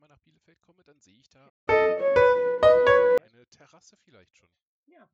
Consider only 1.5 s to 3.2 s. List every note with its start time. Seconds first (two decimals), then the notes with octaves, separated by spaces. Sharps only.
1.69 A4 D#5
2.00 C#5
2.16 B4
2.32 B4
2.62 B4 D#5
2.87 C#5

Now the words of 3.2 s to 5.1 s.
Ja. eine Terrasse vielleicht schon. Ja,